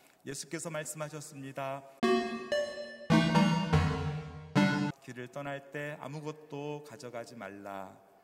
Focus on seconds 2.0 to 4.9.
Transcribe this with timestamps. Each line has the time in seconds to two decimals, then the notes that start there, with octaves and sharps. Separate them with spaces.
2.03 A#3 F#4
2.52 D5
3.10 E3 A3 D#4
3.34 E3 G3 A#5
3.73 F2 D3 D#3
4.56 D3 G3 D4